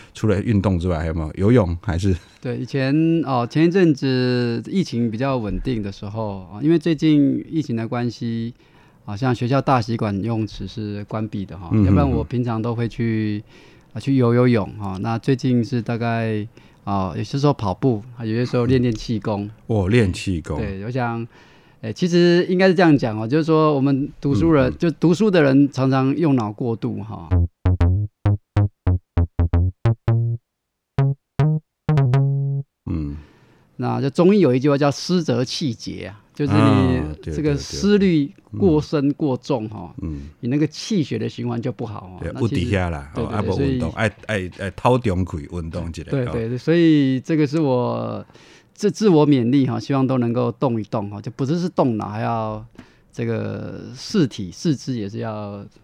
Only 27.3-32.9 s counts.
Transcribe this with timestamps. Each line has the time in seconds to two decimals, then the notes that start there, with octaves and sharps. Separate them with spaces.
27.31 F#2
27.36 F2
27.65 F#2
27.81 F2
27.88 F#2
27.96 G#2
28.25 G#2
28.56 G#2
28.87 F#2
29.17 F2
29.39 F2
29.53 F2
29.62 F#2
29.85 A#2
30.08 A#2
30.98 C#3
31.39 C#3
31.43 D#3
31.89 D#3
31.97 C#3
32.06 B2
32.13 C#3